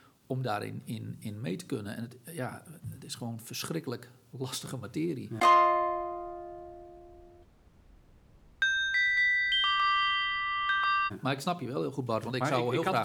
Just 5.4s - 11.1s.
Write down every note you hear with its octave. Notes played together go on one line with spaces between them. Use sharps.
F4 D#5 C6
G6
B6
B6
G7
D6
D6
G6
D6